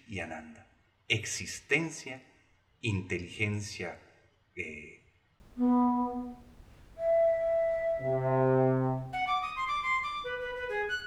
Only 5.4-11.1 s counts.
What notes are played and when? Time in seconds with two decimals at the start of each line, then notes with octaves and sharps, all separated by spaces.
5.57 B3
6.98 E5
8.00 C3
9.13 F#5
9.27 D6
9.42 D#6
9.56 C6
9.68 D6
9.83 C6
10.03 D6
10.24 B4
10.41 B4
10.56 B4
10.69 G#4
10.89 F#6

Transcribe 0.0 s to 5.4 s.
y Ananda, existencia, inteligencia eh,